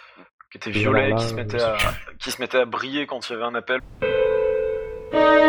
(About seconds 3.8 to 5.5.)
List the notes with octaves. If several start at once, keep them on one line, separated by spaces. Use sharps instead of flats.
A4 B4 C5
D#4 A4 D5